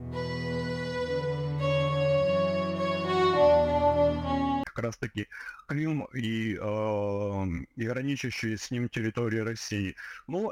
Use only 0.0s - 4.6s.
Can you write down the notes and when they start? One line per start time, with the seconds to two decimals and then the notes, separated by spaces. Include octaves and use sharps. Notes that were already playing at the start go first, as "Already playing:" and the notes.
Already playing: E2 B2
0.12 B4
1.00 E2 D3
1.59 C#5
1.89 C#5
2.19 F#2 E3
2.77 C#5
3.06 F#4
3.36 E2 B2 D4
3.66 D4
3.95 D4
4.25 C#4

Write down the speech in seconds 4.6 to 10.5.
как раз-таки Крым и, э, и граничащие с ним территории России. Но